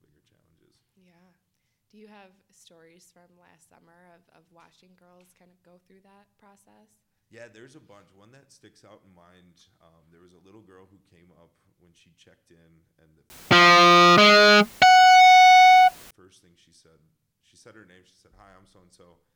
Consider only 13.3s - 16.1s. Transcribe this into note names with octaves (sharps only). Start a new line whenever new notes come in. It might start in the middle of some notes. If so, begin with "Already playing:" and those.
F3
G#3
F#5